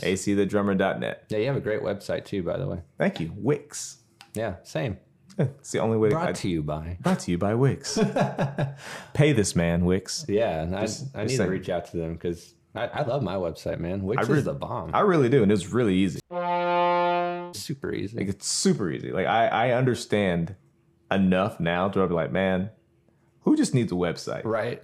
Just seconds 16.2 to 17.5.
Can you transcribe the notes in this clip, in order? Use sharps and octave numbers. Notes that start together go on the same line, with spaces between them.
F3